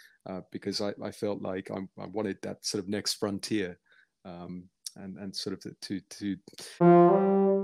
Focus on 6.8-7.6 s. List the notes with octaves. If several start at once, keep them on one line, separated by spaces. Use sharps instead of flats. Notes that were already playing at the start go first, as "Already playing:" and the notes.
Already playing: F3
G3